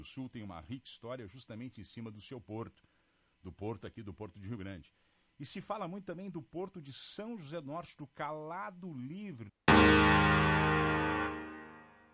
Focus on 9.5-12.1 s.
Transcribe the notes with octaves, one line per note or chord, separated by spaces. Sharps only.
D#2 G#2 D#3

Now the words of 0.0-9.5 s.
Sul tem uma rica história justamente em cima do seu porto, do porto aqui do Porto de Rio Grande. E se fala muito também do porto de São José do Norte, do calado livre,